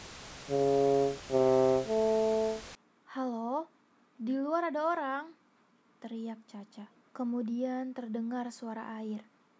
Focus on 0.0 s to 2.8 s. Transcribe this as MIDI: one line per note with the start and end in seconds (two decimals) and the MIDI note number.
0.50 1.09 49
1.31 1.79 48
1.88 2.55 57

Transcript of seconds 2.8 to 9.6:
"Halo, di luar ada orang!" teriak Caca. Kemudian terdengar suara air.